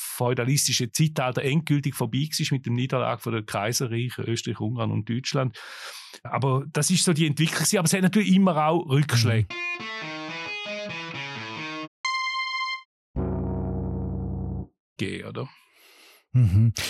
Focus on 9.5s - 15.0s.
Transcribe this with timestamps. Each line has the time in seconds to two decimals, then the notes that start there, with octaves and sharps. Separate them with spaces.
9.51 F4
9.80 A3
10.01 D#3
10.29 E3
10.46 G#4
10.66 G#3
10.90 E3
11.15 C#3
11.35 A2
11.56 D#3
12.05 C6
13.16 C2 F#2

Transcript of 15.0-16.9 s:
gegeben, oder? Mhm.